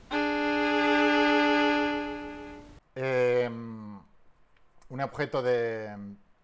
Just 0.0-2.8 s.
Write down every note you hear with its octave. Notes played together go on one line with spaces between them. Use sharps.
D4 G#4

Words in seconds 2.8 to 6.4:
em, un objeto de